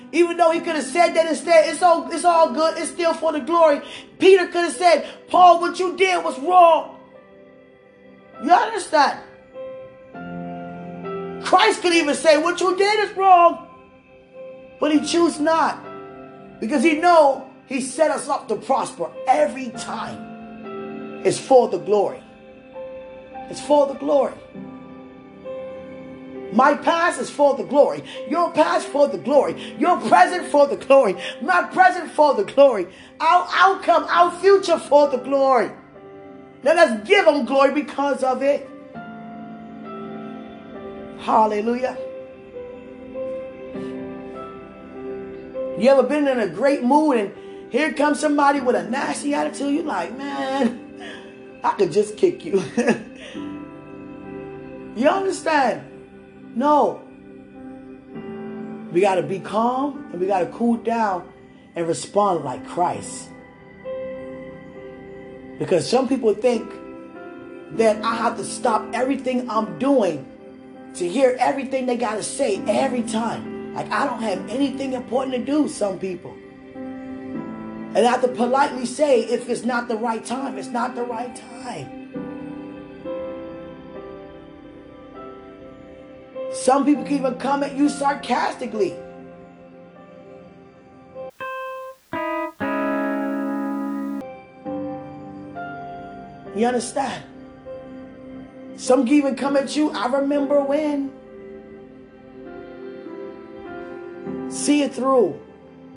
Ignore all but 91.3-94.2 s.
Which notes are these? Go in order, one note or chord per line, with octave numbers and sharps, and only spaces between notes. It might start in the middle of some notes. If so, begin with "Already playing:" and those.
C5
D#4 E4
G#3 C#4 D#4 E4